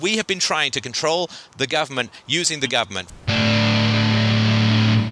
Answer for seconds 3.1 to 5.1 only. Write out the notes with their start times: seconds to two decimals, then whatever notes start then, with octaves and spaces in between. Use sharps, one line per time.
3.28 A2 D4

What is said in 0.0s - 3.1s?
we have been trying to control the government using the government